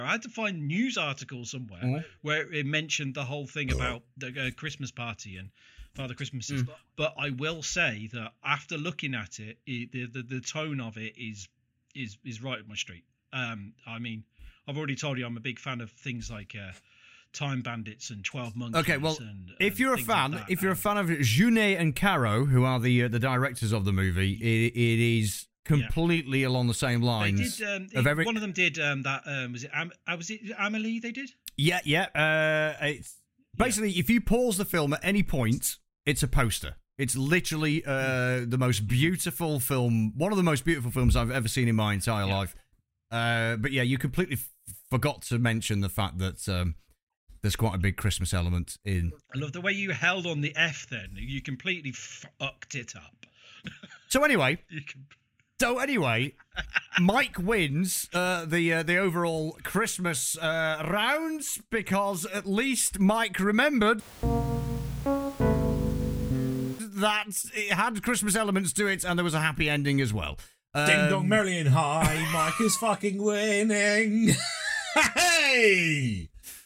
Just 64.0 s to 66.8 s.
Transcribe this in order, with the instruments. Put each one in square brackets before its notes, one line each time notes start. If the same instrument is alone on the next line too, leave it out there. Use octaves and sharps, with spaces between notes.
[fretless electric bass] A#1 C#3 C#4 [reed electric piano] A#3
[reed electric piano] C#4
[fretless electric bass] G#1 D#2 C3 [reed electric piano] A3 B4
[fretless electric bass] C3